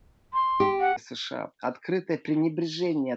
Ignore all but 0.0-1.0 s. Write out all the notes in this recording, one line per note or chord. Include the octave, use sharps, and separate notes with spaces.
C6
G4
F#5